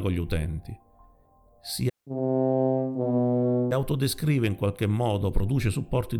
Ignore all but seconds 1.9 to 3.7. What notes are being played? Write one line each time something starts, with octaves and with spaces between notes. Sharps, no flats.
C3
B2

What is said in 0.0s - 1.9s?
con gli utenti? Si